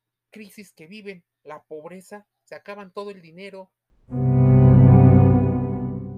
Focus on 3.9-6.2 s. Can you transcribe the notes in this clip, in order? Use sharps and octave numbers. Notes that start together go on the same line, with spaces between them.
B1 G2 C3 B3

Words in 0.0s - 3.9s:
crisis que viven, la pobreza, se acaban todo el dinero,